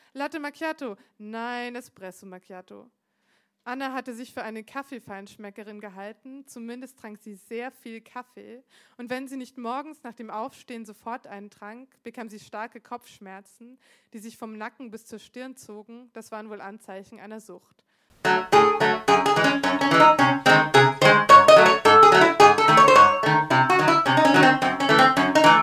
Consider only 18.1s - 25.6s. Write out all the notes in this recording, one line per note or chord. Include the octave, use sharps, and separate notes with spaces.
F#3 A3
A2 G#4
F#3 A3
F#2 G#4
G#4
E3 G#3
C#4
F#2 C#4
C#4
E3 G#3
D#4
C3 C#4
D#3 G#3 C4
C3 G#4
D#3 G#3 C5
G#2 C#5
D#5
F#3 A3
C#5
G#2 A4
G#4
F#3 A3
E4
G#2 G#4
A4
D#3 A3
C#5
C5
G#2 C#5
D#3 A3
C3 E4
F#4
D#3 F#3
E4
C3 C#4
D#4
C#4
D#3 F#3
C4
F#2 C4
C#4
E3 A3
C4
F#2 C#4
D#4
E3 A3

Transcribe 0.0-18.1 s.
Latte Macchiato? Nein, Espresso Macchiato. Anna hatte sich für eine Kaffeefeinschmeckerin gehalten, zumindest trank sie sehr viel Kaffee, und wenn sie nicht morgens nach dem Aufstehen sofort einen trank, bekam sie starke Kopfschmerzen, die sich vom Nacken bis zur Stirn zogen, das waren wohl Anzeichen einer Sucht.